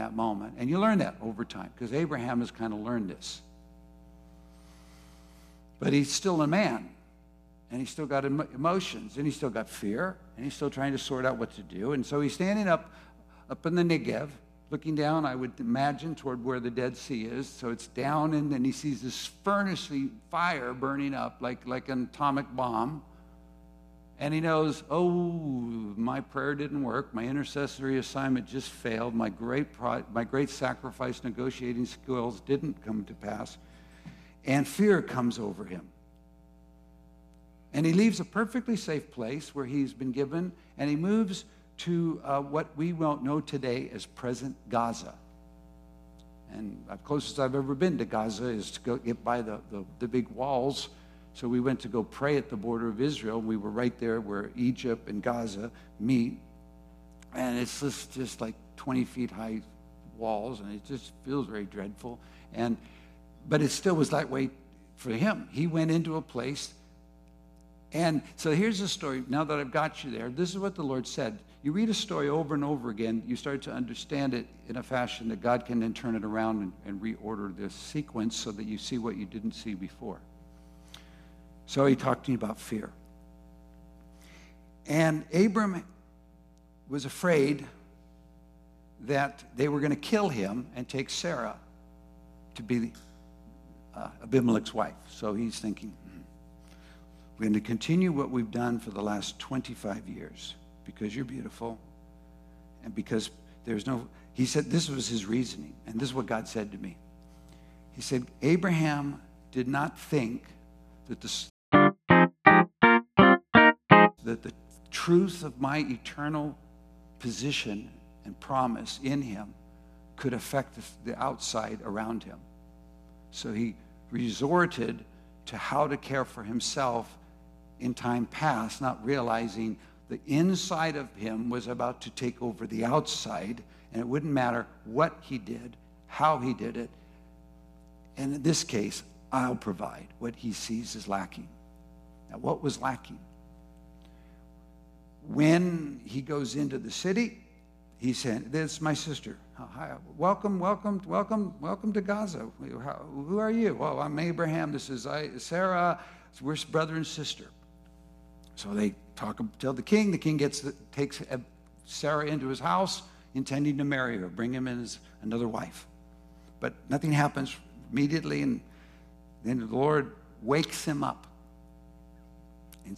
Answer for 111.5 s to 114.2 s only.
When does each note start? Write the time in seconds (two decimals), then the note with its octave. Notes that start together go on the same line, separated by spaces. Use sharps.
111.73 D3 G3 D4 F4
112.10 F3 C4 D#4 G#4 C5
112.47 F3 G#3 D#4 G4
112.83 A#3 F4 A#4
113.19 G3 C4 F4
113.55 A#3 D#4 A#4
113.91 F3 G#3 D#4 G#4 C5